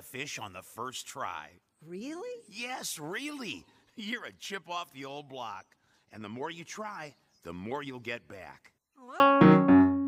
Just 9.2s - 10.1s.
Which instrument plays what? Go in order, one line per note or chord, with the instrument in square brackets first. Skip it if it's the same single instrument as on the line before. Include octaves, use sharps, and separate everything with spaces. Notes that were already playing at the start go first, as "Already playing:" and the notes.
Already playing: [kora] C#4
[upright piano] D#3 F#3
F#2